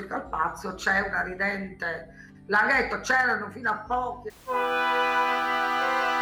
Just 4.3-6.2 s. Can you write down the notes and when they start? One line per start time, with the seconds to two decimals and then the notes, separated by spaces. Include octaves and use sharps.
4.49 B3 E4 G4 B4
5.79 C5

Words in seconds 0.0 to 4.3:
il Calpazio, c'è una ridente laghetto, c'erano fino a pochi